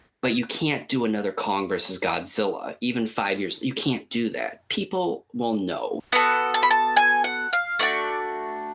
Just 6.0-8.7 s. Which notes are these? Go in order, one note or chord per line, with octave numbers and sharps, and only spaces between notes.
B3 F#4 A4 F#5
A5
B5
A5
G#5
F#5
F5
A3 D4 F#4 D5